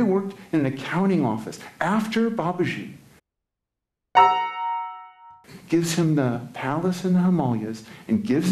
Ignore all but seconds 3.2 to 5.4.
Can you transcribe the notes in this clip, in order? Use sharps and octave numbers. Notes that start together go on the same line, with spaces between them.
F#5 A#5 E6